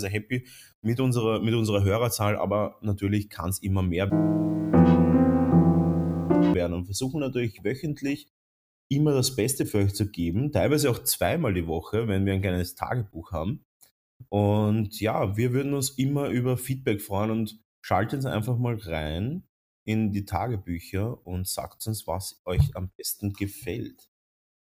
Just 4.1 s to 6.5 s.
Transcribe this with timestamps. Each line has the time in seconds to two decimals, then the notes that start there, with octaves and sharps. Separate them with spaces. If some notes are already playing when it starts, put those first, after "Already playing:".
Already playing: G#2 E3
4.73 F2 E3 B3
5.13 C4
5.52 F2 E3
6.30 F3 D4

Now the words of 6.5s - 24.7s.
werden und versuchen natürlich wöchentlich immer das Beste für euch zu geben, teilweise auch zweimal die Woche, wenn wir ein kleines Tagebuch haben. Und ja, wir würden uns immer über Feedback freuen und schaltet uns einfach mal rein in die Tagebücher und sagt uns, was euch am besten gefällt.